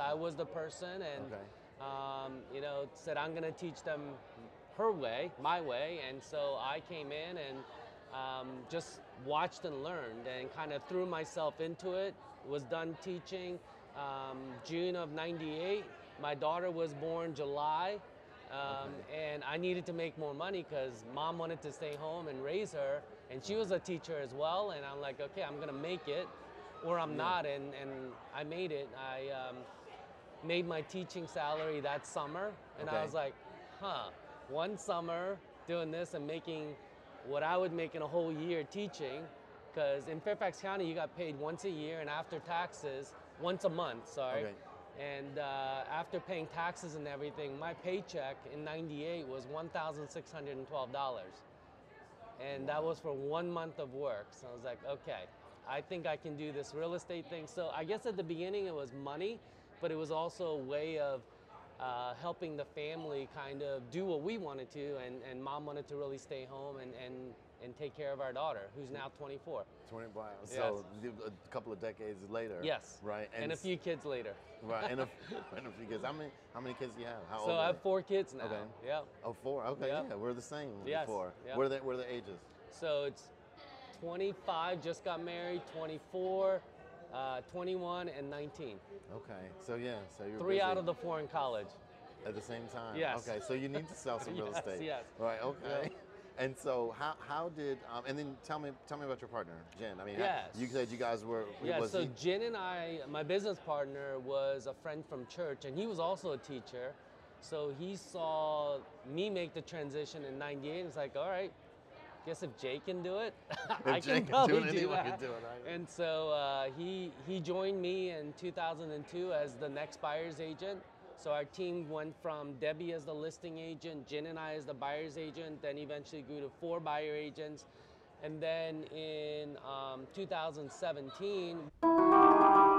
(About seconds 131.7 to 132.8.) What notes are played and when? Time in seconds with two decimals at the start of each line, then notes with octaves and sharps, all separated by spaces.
131.83 E4
131.98 F#3 F#4
132.12 G3 G4
132.22 D#4
132.31 G#3 G#4
132.41 G3 G4
132.55 G3 G4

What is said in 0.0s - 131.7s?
I was the person, and Okay. um, you know, said I'm going to teach them her way, my way, and so I came in and um, just watched and learned, and kind of threw myself into it. Was done teaching um, June of '98. My daughter was born July. Um, and I needed to make more money because mom wanted to stay home and raise her, and she was a teacher as well. And I'm like, okay, I'm gonna make it, or I'm not. And, and I made it. I um, made my teaching salary that summer, and I was like, huh, one summer doing this and making what I would make in a whole year teaching. Because in Fairfax County, you got paid once a year, and after taxes, once a month. Sorry. Okay. And uh, after paying taxes and everything, my paycheck in '98 was $1,612. And that was for one month of work. So I was like, okay, I think I can do this real estate thing. So I guess at the beginning it was money, but it was also a way of uh, helping the family kind of do what we wanted to. And, and mom wanted to really stay home and, and, and take care of our daughter, who's now 24. 20 wow. So a couple of decades later. Yes. Right. And, a few kids later. Right, and a, and a few kids. How many? How many kids do you have? How So I have four kids now. Okay. Yep. Oh, four. Okay, Yeah. yeah, we're the same. Yes, Four. yeah. What are the What are the ages? So it's 25, just got married, 24, uh, 21, and 19. Okay, so yeah, so you're Three busy out of the four in college. at the same time. Yes. Okay, so you need to sell some real Yes, estate. yes. Right. Okay. Yeah. And so how how did um, and then tell me tell me about your partner Jin. I mean, Yes. you said you guys were. Yeah, so he- Jin and I, my business partner was a friend from church, and he was also a teacher. So he saw me make the transition in '98, and it's like, all right, guess if Jay can do it, I Jay can do probably it, do, that. do it, right? And so uh, he he joined me in 2002 as the next buyer's agent. So our team went from Debbie as the listing agent, Jin and I as the buyer's agent, then eventually grew to four buyer agents. And then in um, 2017,